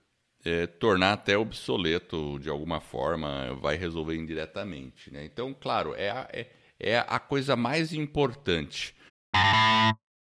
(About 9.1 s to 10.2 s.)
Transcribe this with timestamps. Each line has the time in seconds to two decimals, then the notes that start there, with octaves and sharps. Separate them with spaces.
9.34 F#2
9.44 G2
9.53 A2